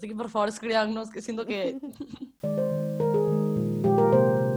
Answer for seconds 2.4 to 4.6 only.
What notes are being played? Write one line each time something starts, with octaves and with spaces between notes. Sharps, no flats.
D#3 G#3 D5
C5
D#3 G#3
D#3 G#3 A#4
G#4
D#3 G#3
A#2 F3 G#3
A#2 F3 G#3 G4
A#4
C3 F3 A#3 C5
C3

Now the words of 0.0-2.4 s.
Así que por favor escríbanos, que siento que...